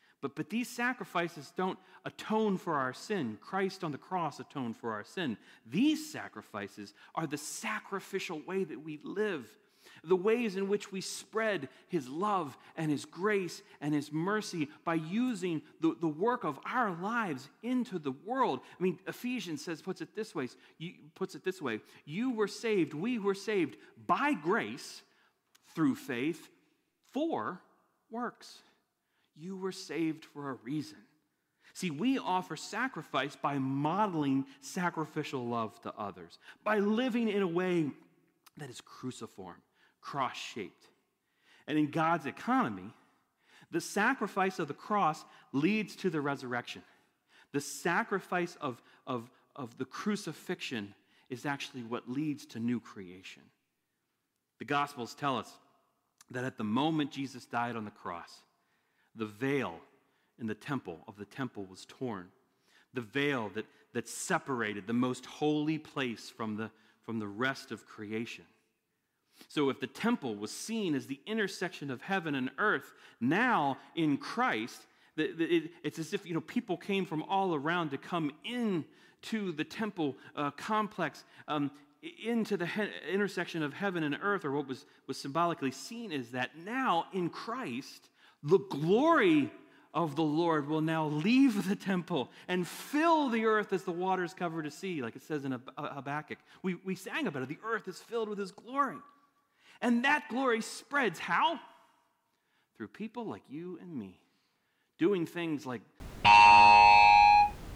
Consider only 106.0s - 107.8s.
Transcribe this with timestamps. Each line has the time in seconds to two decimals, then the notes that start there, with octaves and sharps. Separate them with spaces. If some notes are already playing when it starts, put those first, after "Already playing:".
106.25 G#5 A#5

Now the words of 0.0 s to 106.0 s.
But, but these sacrifices don't atone for our sin. Christ on the cross atoned for our sin. These sacrifices are the sacrificial way that we live, the ways in which we spread His love and His grace and His mercy by using the, the work of our lives into the world. I mean, Ephesians says, puts it this way, you, puts it this way, you were saved, we were saved by grace through faith for works You were saved for a reason. See, we offer sacrifice by modeling sacrificial love to others, by living in a way that is cruciform, cross shaped. And in God's economy, the sacrifice of the cross leads to the resurrection. The sacrifice of, of, of the crucifixion is actually what leads to new creation. The Gospels tell us that at the moment Jesus died on the cross, the veil in the temple of the temple was torn. The veil that, that separated the most holy place from the, from the rest of creation. So, if the temple was seen as the intersection of heaven and earth, now in Christ, it's as if you know people came from all around to come in to the temple uh, complex, um, into the he- intersection of heaven and earth, or what was, was symbolically seen is that now in Christ, the glory of the Lord will now leave the temple and fill the earth as the waters cover the sea, like it says in uh, Habakkuk. We, we sang about it. The earth is filled with his glory. And that glory spreads how? Through people like you and me, doing things like